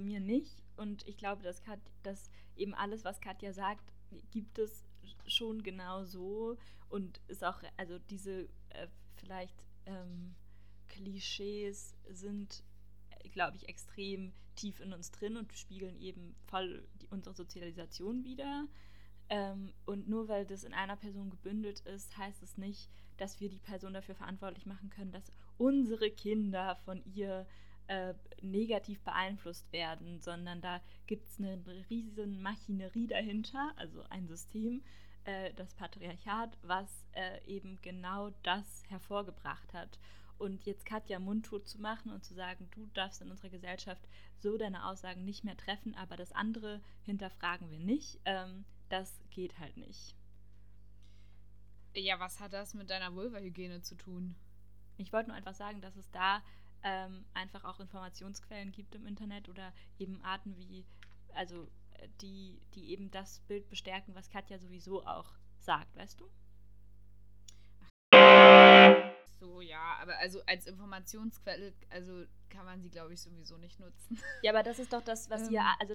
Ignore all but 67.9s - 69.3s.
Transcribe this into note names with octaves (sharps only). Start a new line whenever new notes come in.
G3 C5